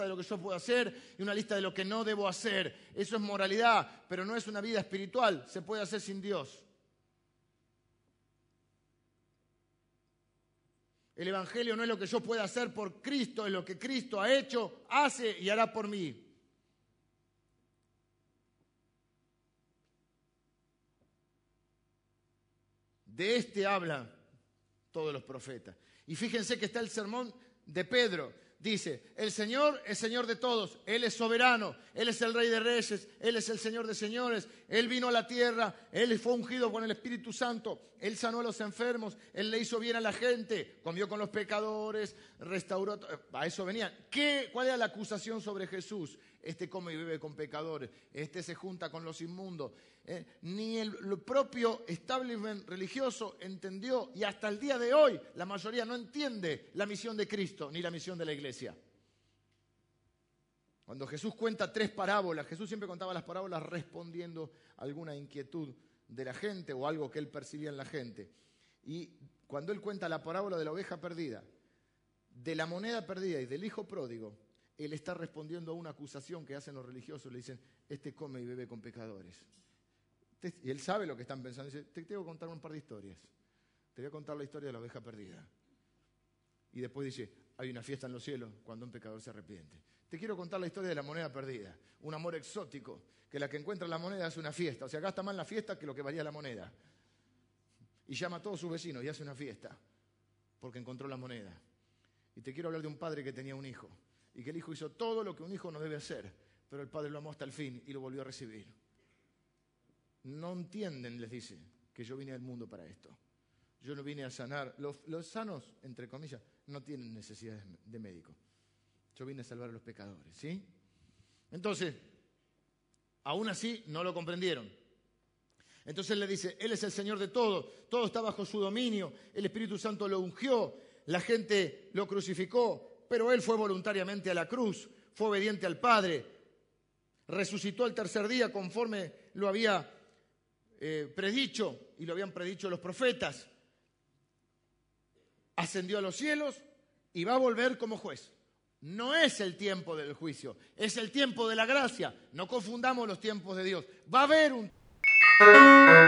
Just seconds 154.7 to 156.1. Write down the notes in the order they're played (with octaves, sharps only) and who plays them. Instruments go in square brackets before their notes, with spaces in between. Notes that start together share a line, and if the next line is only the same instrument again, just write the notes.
[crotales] C#7 E7
D#6 A#6 C7
[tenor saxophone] G#3 [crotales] F#6 E7
[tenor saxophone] C#4 [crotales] A#6
[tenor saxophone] E3 [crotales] G6 C7